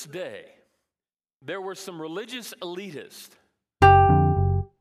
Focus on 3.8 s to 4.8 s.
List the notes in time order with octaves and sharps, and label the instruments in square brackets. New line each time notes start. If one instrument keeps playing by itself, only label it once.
[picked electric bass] F#1 [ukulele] G4
[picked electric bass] F2 D3
F#1